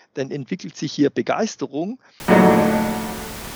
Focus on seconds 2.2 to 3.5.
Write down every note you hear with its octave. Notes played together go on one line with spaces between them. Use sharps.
F2 A2 D3 F#3 D4 D#4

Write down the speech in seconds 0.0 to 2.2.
dann entwickelt sich hier Begeisterung,